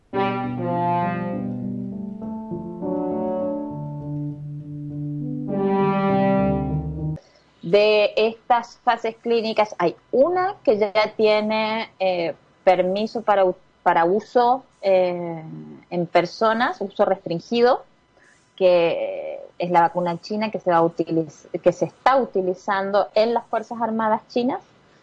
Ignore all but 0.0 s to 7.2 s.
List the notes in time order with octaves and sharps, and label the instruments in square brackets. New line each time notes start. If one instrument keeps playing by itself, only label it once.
[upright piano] B2 [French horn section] G3
[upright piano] B2
[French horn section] F3
[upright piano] B2
G3
B2
G3
A3
A3
F3
[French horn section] F#3 [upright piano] D4
[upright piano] A3
D4
D3
D3
D3
D3
D3
B3
[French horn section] G3 [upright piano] G#3
[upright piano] D#3
C3
D2
D#3
D#3